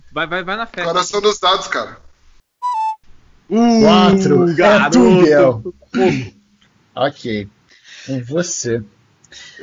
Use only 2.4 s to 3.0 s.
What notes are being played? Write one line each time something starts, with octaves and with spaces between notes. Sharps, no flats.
B5
A5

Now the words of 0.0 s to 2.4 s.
Vai, vai, vai na fé. Coração dos dados, cara.